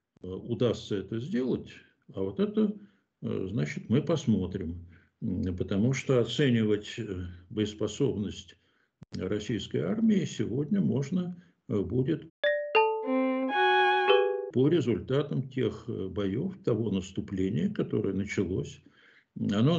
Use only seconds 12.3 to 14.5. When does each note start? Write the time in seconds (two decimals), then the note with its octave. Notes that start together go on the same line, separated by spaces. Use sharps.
12.44 D5 A#6
12.75 A4 A5
13.05 C4
13.50 F#4 G#5
14.08 G4 G#4 B4